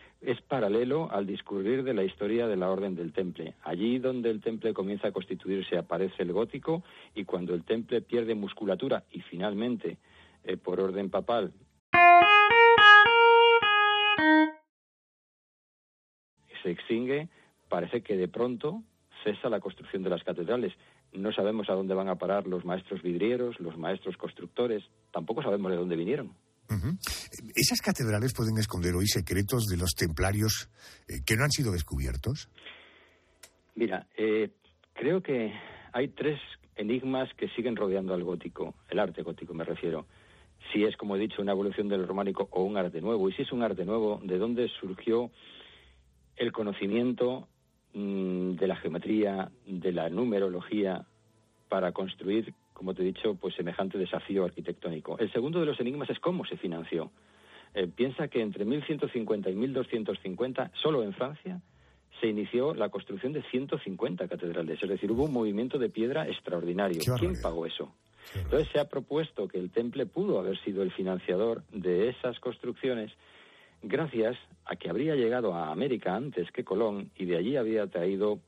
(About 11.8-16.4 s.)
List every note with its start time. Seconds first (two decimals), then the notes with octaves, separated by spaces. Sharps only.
11.94 F4
12.22 G#4
12.50 A#4
12.78 G#4
13.06 A#4
13.62 G#4
14.18 D#4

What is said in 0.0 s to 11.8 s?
es paralelo al discurrir de la historia de la Orden del Temple. Allí donde el Temple comienza a constituirse aparece el gótico y cuando el Temple pierde musculatura y finalmente eh, por orden papal